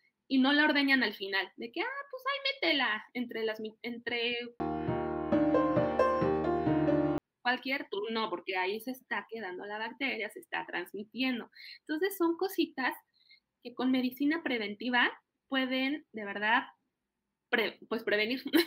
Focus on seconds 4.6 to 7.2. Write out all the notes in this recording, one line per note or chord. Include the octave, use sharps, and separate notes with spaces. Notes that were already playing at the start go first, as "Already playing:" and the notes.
Already playing: D#2 F4
D#2 D#4
D#3 D4
C5
D#2 D5
C5
D#2 G4
F4
D3 D#4
D4